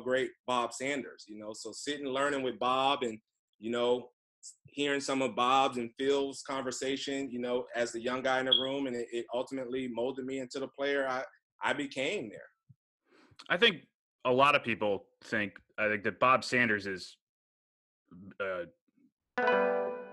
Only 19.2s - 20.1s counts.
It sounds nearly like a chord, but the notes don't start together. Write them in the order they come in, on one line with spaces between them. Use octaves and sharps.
B3 A3 B4 G3